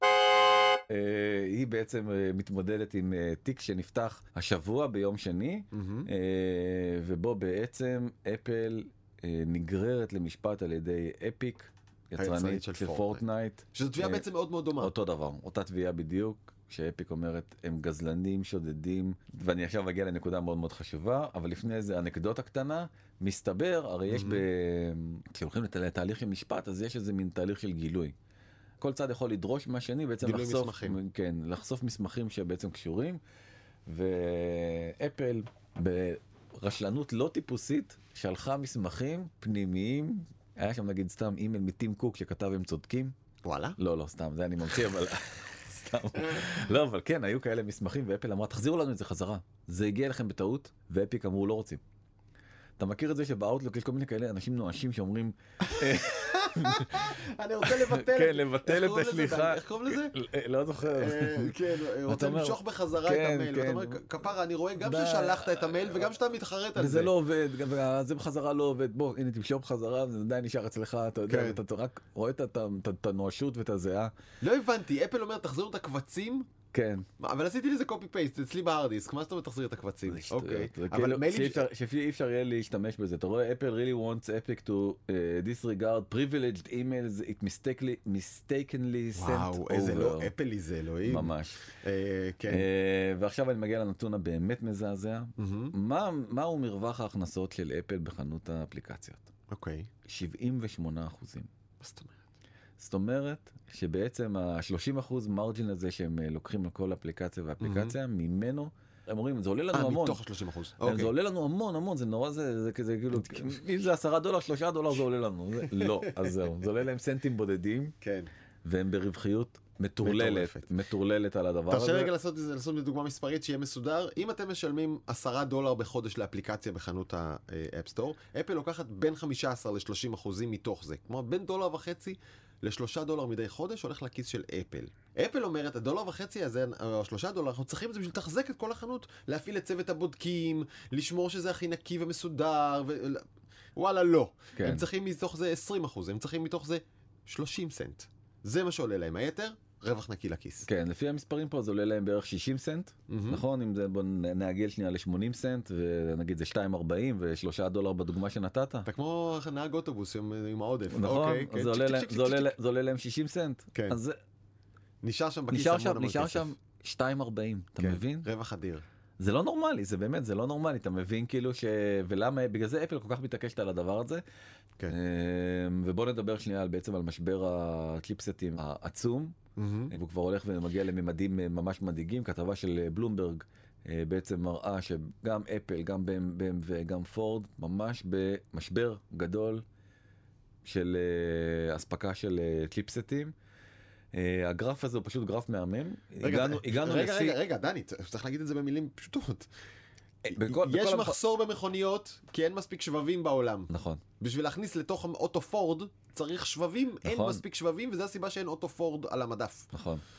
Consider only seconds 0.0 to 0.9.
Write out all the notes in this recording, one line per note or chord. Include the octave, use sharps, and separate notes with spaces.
G#4 C5 F#5 C6 F#6